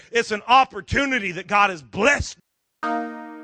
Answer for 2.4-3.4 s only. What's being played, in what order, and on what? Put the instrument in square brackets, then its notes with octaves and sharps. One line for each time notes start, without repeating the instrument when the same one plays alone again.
[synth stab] A#3 D#4